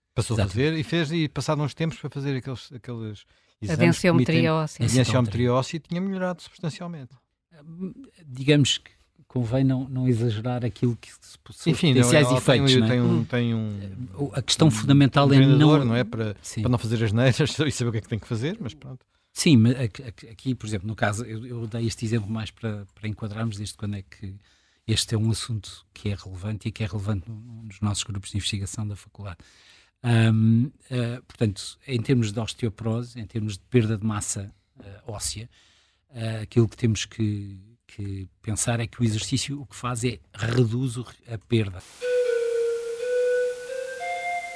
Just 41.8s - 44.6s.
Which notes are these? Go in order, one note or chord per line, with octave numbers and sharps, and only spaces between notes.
B4
A#4
B4
C5
F5